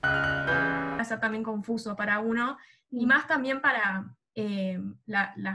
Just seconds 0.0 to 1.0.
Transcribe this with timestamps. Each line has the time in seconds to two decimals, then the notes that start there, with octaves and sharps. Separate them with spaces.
0.03 C#2 F#6
0.14 F6
0.24 F#6
0.47 C#3 E3 G6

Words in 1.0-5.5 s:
a ser también confuso para uno, y más también para eh, la,